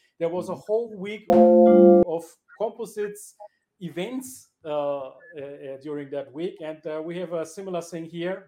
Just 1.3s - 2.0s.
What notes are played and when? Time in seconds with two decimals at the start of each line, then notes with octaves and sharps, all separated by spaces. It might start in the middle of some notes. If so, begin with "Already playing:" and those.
Already playing: A3 F4 C5 F5
1.66 G3 D4 F4